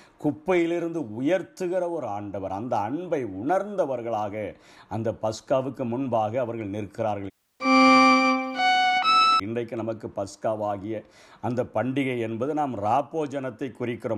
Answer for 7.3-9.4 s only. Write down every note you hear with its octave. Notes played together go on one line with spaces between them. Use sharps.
C4 D6
F#5
E6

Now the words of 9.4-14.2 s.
இன்றைக்கு நமக்கு பஸ்காவாகிய அந்த பண்டிகை என்பது நாம் ராப்போஜனத்தை குறிக்கிறோம்.